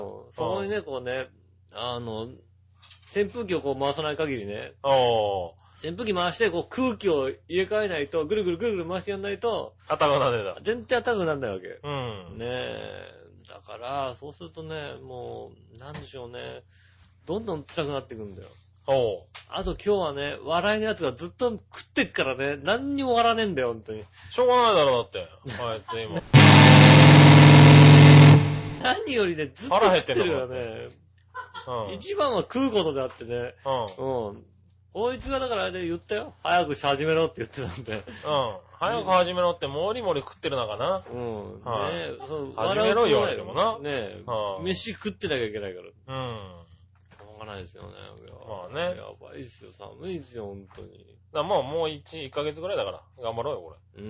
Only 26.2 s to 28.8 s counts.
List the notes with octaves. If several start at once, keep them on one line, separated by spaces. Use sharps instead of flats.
G#2 D3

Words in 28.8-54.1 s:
何よりね、ずっと食ってるよね。うん。一番は食うことであってね。うん。うん。こいつがだからね、言ったよ。早くし始めろって言ってたんで。うん。早く始めろって、もりもり食ってるのかな。うん。はいねえ、そう始めろ言われてもなねえ、はい飯食ってなきゃいけないから。しうん。ょうがないですよね。まあねやばいですよ。寒いですよ、ほんとに。だからもう、もう1、1ヶ月ぐらいだから、頑張ろうよ、これ。